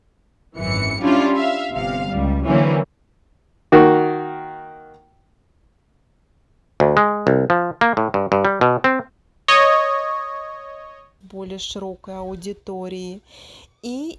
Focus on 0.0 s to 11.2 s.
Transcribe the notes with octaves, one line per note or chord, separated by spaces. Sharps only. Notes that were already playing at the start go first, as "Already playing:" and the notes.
G#1 F#2 E3 C#7
G3 C#4 D4 E4 F4
E5 F5
G1 C3 F5
C#2 G3
D3 E3 F#3 A#3 C4 C#4
D#3 A#3 F#4
D2
G#3
C2
F3
A#3
A2
G2
G2
G3
B2
C4
C#5 D#5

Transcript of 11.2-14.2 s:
более широкой аудиторией. И